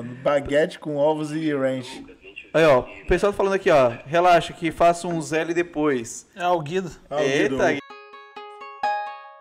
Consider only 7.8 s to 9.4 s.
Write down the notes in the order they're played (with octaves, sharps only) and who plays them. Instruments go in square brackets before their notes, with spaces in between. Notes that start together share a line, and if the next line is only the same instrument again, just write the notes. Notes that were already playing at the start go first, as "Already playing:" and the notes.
Already playing: [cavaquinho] C#5
G#4
C#5
G#4
C#5
G#4 D#5 G#5
C#5